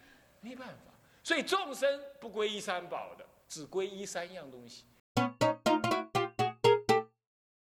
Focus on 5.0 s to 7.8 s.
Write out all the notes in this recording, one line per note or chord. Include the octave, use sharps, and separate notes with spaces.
B3 C#4
C#4 D#4
D#4 F4
F4
E4 F#4
F4 G4
F#4 G#4
G#4 A#4
G4 A4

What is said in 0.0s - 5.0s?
没办法。所以众生不归依三宝的，只归依三样东西：